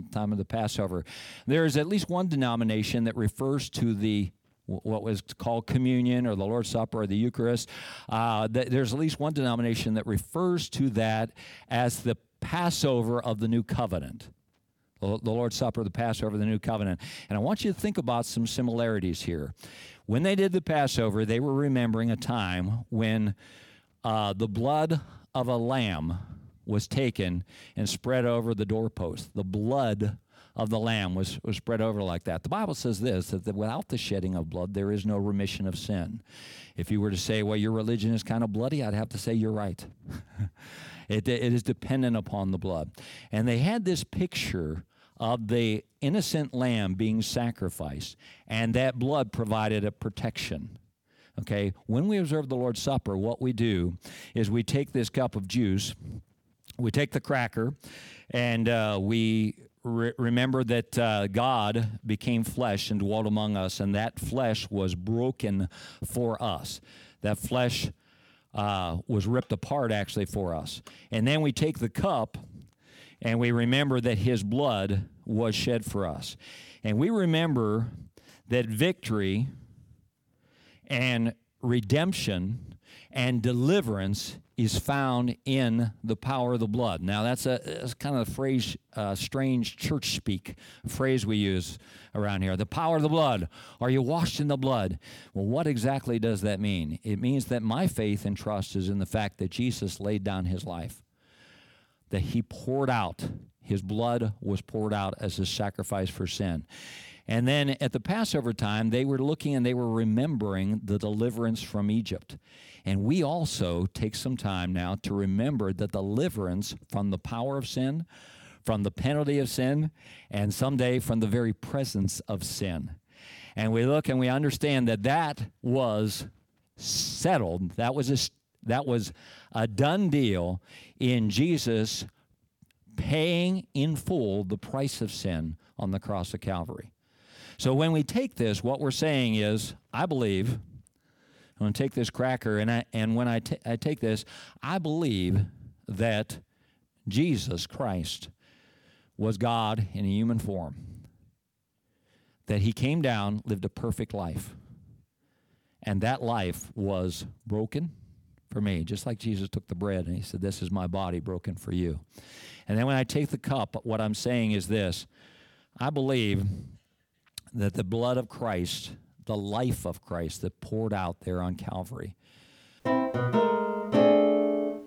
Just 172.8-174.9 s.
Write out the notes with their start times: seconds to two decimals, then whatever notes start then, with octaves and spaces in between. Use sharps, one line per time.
172.85 C4 E4
173.14 B2
173.33 G#3 A3 A#4
173.92 A3 C4 D4 G4 G#4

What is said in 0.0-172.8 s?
the time of the Passover. There is at least one denomination that refers to the what was called communion or the Lord's Supper or the Eucharist. Uh, there's at least one denomination that refers to that as the Passover of the New Covenant. The Lord's Supper, the Passover, the New Covenant. And I want you to think about some similarities here. When they did the Passover, they were remembering a time when uh, the blood of a lamb was taken and spread over the doorpost. The blood of the Lamb was, was spread over like that. The Bible says this that without the shedding of blood, there is no remission of sin. If you were to say, well, your religion is kind of bloody, I'd have to say you're right. it, it is dependent upon the blood. And they had this picture of the innocent lamb being sacrificed, and that blood provided a protection. Okay, when we observe the Lord's Supper, what we do is we take this cup of juice, we take the cracker, and uh, we re- remember that uh, God became flesh and dwelt among us, and that flesh was broken for us. That flesh uh, was ripped apart actually for us. And then we take the cup and we remember that his blood was shed for us. And we remember that victory and redemption and deliverance is found in the power of the blood. Now, that's a that's kind of a phrase, uh, strange church speak phrase we use around here. The power of the blood. Are you washed in the blood? Well, what exactly does that mean? It means that my faith and trust is in the fact that Jesus laid down his life, that he poured out, his blood was poured out as a sacrifice for sin. And then at the Passover time, they were looking and they were remembering the deliverance from Egypt. And we also take some time now to remember the deliverance from the power of sin, from the penalty of sin, and someday from the very presence of sin. And we look and we understand that that was settled. That was a, that was a done deal in Jesus paying in full the price of sin on the cross of Calvary. So when we take this, what we're saying is, I believe, I'm going to take this cracker, and, I, and when I, t- I take this, I believe that Jesus Christ was God in a human form, that he came down, lived a perfect life, and that life was broken for me, just like Jesus took the bread and he said, This is my body broken for you. And then when I take the cup, what I'm saying is this I believe that the blood of Christ, the life of Christ that poured out there on Calvary,